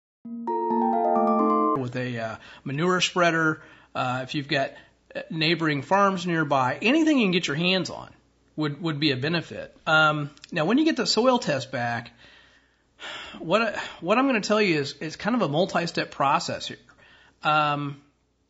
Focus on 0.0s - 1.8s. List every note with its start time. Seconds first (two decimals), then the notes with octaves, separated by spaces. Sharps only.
0.25 A#3
0.47 F4 A4 A#5
0.70 A#3 A5
0.82 G5
0.93 F4 A4 F5
1.05 D#5
1.16 A3 D6
1.27 D6
1.39 C4 D#4 A4 C6
1.50 C6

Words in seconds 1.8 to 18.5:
with a uh, manure spreader. Uh, if you've got neighboring farms nearby, anything you can get your hands on would would be a benefit. Um, now, when you get the soil test back, what what I'm going to tell you is it's kind of a multi-step process here. Um,